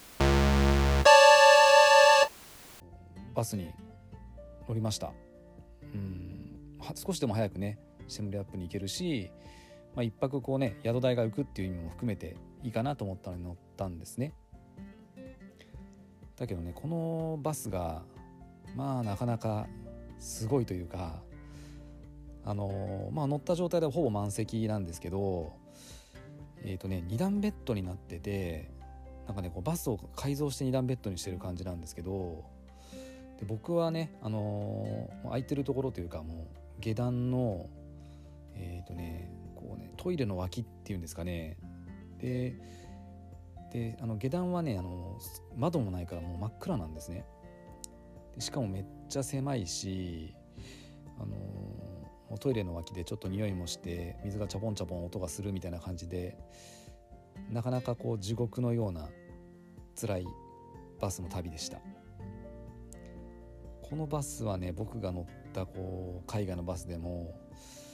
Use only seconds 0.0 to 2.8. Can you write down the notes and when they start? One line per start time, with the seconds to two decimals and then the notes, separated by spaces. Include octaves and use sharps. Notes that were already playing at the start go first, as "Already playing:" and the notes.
0.20 C#2
1.05 C#5 D5 A5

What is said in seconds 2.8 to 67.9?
バスに乗りましたうん少しでも早くねシェムリアップに行けるし、まあ、一泊こうね宿代が浮くっていう意味も含めていいかなと思ったのに乗ったんですね。だけどねこのバスがまあなかなかすごいというかあのまあ乗った状態でほぼ満席なんですけど えっ、ー、とね2段ベッドになってて なんかねこうバスを改造して2段ベッドにしてる感じなんですけど で僕はね、あのー、空いてるところというかもう下段のえっ、ー、とねこうねトイレの脇っていうんですかね。でであの下段はねあの窓もないからもう真っ暗なんですね。でしかもめっちゃ狭いしあのー、トイレの脇でちょっと匂いもして水がチャポンチャポン音がするみたいな感じでなかなかこう地獄のような辛いバスの旅でした。このバスはね僕が乗ったこう海外のバスでも